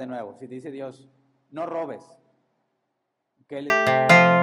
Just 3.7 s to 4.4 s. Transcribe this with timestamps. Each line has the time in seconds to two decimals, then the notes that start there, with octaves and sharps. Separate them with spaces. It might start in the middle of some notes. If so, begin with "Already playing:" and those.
Already playing: A3 G4
3.87 C3
4.09 F3 F4